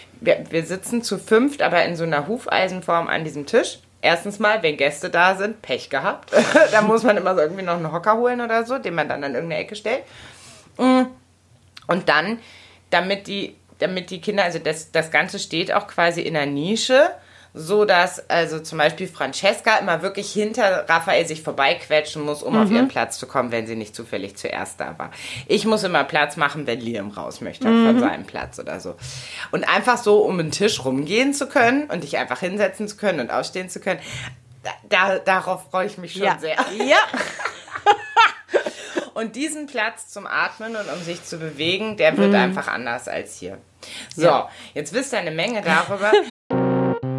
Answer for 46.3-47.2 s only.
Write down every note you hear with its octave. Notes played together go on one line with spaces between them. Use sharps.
C3 F#3 C4 A#4
C3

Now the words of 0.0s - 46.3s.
wir, wir sitzen zu fünft, aber in so einer Hufeisenform an diesem Tisch. Erstens mal, wenn Gäste da sind, Pech gehabt. da muss man immer so irgendwie noch einen Hocker holen oder so, den man dann an irgendeine Ecke stellt. Mm. Und dann, damit die, damit die Kinder, also das, das Ganze steht auch quasi in der Nische, so dass also zum Beispiel Francesca immer wirklich hinter Raphael sich vorbeiquetschen muss, um auf ihren Platz zu kommen, wenn sie nicht zufällig zuerst da war. Ich muss immer Platz machen, wenn Liam raus möchte von seinem Platz oder so. Und einfach so, um den Tisch rumgehen zu können und dich einfach hinsetzen zu können und aufstehen zu können, da, da, darauf freue ich mich schon ja. sehr. Ja. Und diesen Platz zum Atmen und um sich zu bewegen, der wird einfach anders als hier. So, Ja. jetzt wisst ihr eine Menge darüber,